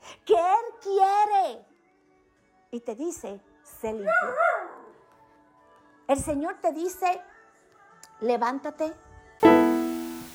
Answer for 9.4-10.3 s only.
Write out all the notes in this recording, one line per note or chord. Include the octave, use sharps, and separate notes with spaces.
B3 E4 A4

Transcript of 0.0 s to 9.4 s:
que Él quiere. Y te dice, sé limpio. El Señor te dice, levántate